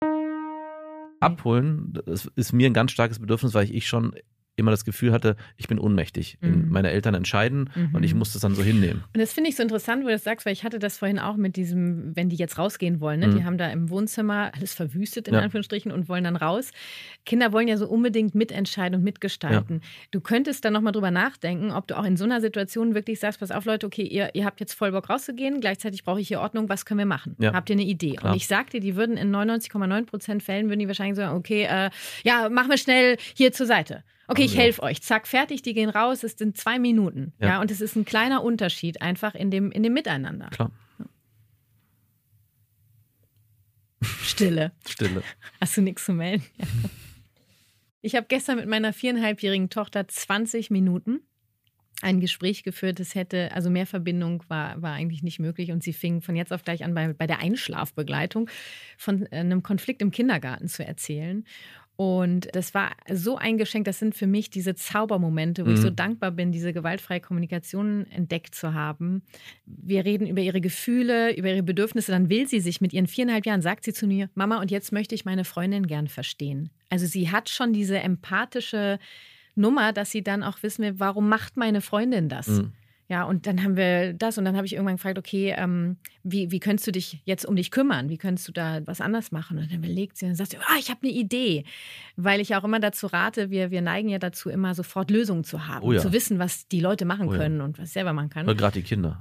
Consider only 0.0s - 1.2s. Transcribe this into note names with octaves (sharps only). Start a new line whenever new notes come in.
D#4